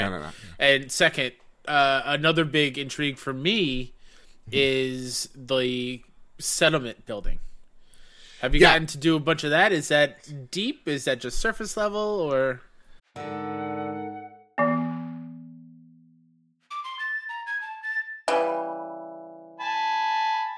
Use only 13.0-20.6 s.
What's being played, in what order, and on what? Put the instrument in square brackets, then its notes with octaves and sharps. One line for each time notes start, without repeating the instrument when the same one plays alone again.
[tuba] G#2 [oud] D3 [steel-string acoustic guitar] A4 A#4 [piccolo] F#5
[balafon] E3 B3
[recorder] D6
C6
A6
A#5
G#6
A5
A6
[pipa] C#3 E3 G3
[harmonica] G#5 A5 B5